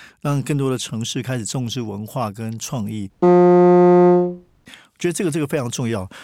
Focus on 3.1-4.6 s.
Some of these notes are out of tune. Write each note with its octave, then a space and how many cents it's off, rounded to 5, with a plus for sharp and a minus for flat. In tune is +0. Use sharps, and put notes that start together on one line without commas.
F3 +30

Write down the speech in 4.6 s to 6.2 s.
我觉得这个这个非常重要。